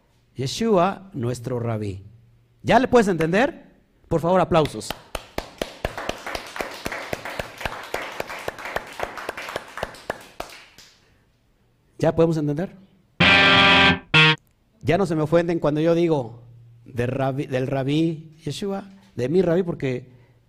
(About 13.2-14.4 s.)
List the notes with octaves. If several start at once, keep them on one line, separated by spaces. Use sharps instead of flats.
F2 G3
D#3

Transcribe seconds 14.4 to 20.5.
Ya no se me ofenden cuando yo digo del rabí, del rabí Yeshua, de mi rabí, porque